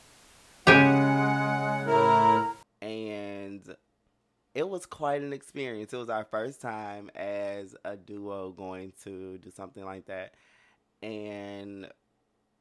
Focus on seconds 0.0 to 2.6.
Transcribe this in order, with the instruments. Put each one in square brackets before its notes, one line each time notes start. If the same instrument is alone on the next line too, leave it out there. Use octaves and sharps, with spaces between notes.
[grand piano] C#3 [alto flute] G#3 [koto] G4 G#5 [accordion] F#5
[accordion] A2 E4 A#4 [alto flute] A#5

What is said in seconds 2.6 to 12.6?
and it was quite an experience. It was our first time as a duo going to do something like that. And